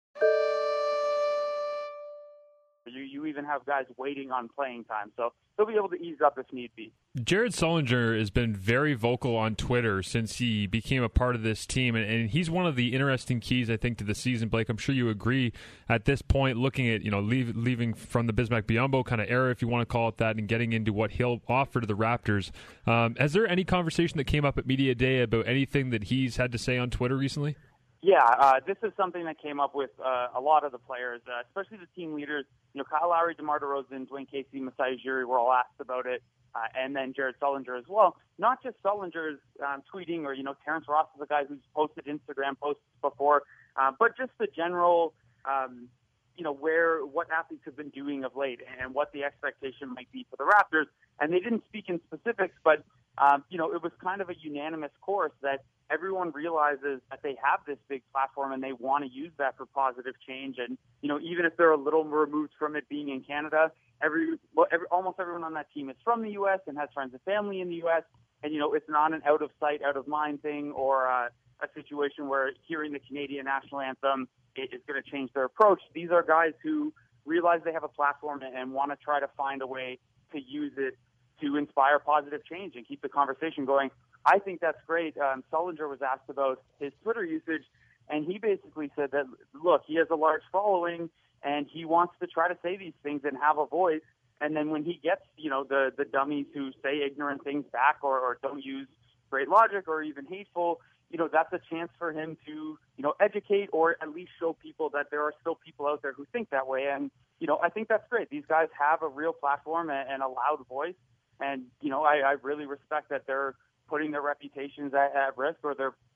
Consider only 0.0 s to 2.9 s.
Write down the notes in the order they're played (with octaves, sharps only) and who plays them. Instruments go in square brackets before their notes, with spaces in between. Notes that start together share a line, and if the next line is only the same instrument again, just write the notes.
[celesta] A4 D#5 G6 [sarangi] D5